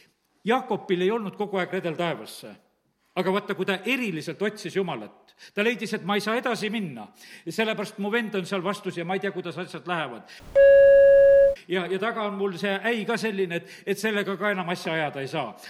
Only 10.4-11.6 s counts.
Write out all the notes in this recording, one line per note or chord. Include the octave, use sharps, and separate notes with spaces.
C#5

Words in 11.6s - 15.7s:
ja, ja taga on mul see äi ka selline, et, et sellega ka enam asja ajada ei saa.